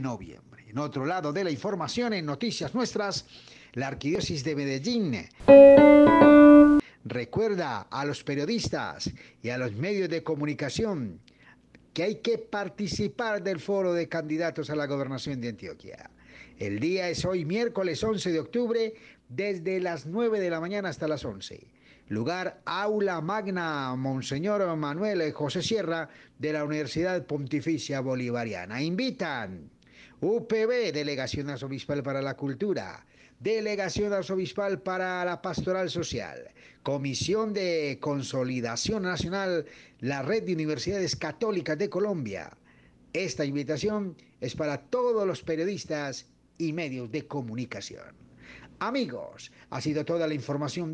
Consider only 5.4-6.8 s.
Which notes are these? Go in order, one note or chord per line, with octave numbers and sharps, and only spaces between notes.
C#4
D4
E4
D4